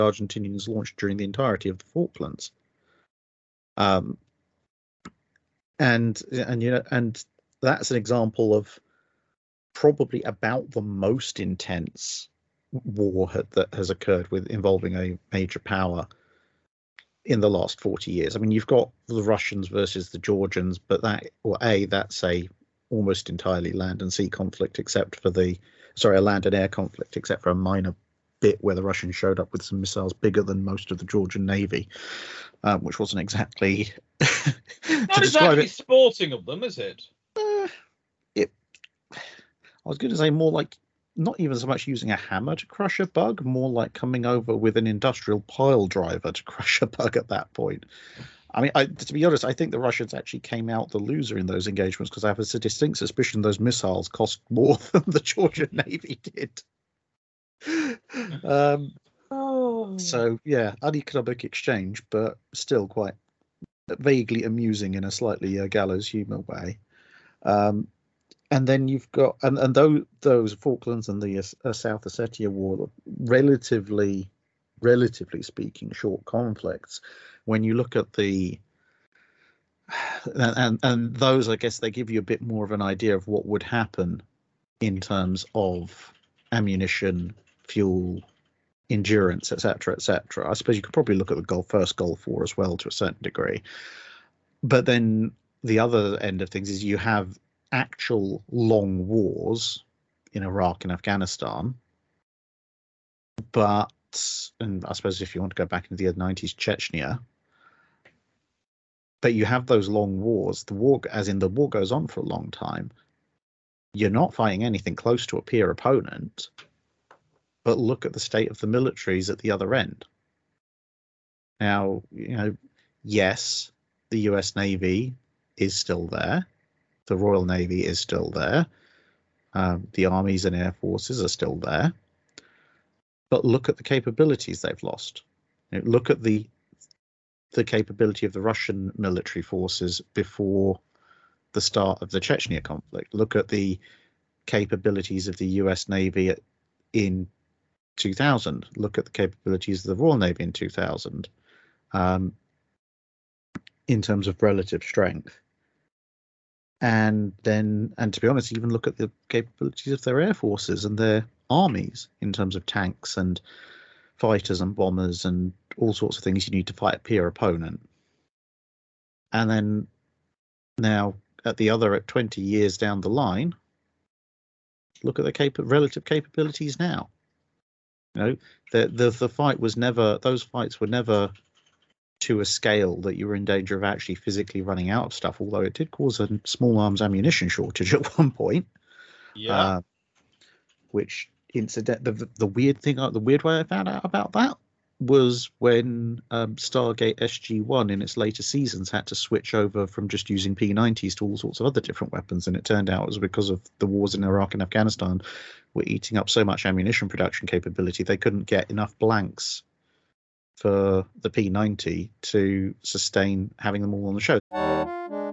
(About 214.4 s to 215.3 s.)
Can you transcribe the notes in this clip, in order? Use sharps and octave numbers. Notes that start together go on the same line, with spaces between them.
D#2 G3 D#4 C#5 F#5 A5
F4
G#3 D4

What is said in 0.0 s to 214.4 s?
Argentinians launched during the entirety of the Falklands. Um, and and you know, and that's an example of probably about the most intense war that has occurred with involving a major power in the last 40 years. I mean, you've got the Russians versus the Georgians, but that, well, A, that's a almost entirely land and sea conflict, except for the, sorry, a land and air conflict, except for a minor bit where the Russians showed up with some missiles bigger than most of the Georgian Navy, um, which wasn't exactly. Not exactly it, sporting of them, is it? uh, it, I was going to say more like not even so much using a hammer to crush a bug, more like coming over with an industrial pile driver to crush a bug at that point. I mean, I, to be honest, I think the Russians actually came out the loser in those engagements because I have a distinct suspicion those missiles cost more than the Georgian Navy did. Um, Oh. so yeah, uneconomic exchange, but still quite vaguely amusing in a slightly uh, gallows humour way. Um, and then you've got and and those those Falklands and the uh, South Ossetia War, relatively, relatively speaking, short conflicts. When you look at the and, and and those, I guess they give you a bit more of an idea of what would happen in terms of ammunition, fuel, endurance, etc., etc. I suppose you could probably look at the Gulf first Gulf War as well to a certain degree. But then the other end of things is you have actual long wars in Iraq and Afghanistan. But and I suppose if you want to go back into the 90s, Chechnya. But you have those long wars. The war, as in the war, goes on for a long time. You're not fighting anything close to a peer opponent but look at the state of the militaries at the other end. Now, you know, yes, the US Navy is still there, the Royal Navy is still there, um, the armies and air forces are still there, but look at the capabilities they've lost. You know, look at the the capability of the Russian military forces before the start of the Chechnya conflict. Look at the capabilities of the US Navy in 2000. Look at the capabilities of the Royal Navy in 2000 um, in terms of relative strength. And then, and to be honest, even look at the capabilities of their air forces and their armies in terms of tanks and fighters and bombers and all sorts of things you need to fight a peer opponent. And then now at the other, at 20 years down the line, look at the cap- relative capabilities now. You know, the, the the fight was never; those fights were never to a scale that you were in danger of actually physically running out of stuff. Although it did cause a small arms ammunition shortage at one point. Yeah. Uh, which incident the the weird thing, the weird way I found out about that was when um, Stargate SG One in its later seasons had to switch over from just using P90s to all sorts of other different weapons, and it turned out it was because of the wars in Iraq and Afghanistan were eating up so much ammunition production capability they couldn't get enough blanks for the P90 to sustain having them all on the show,